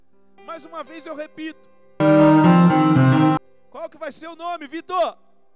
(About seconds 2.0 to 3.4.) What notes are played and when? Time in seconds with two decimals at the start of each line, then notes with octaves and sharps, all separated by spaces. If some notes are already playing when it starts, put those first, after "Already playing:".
Already playing: D#3 G3
2.19 D#4
2.44 F3 C4
2.69 D#3 C4
2.95 C3 C4
3.12 D#3
3.21 C4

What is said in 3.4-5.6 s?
Qual que vai ser o nome, Vitor?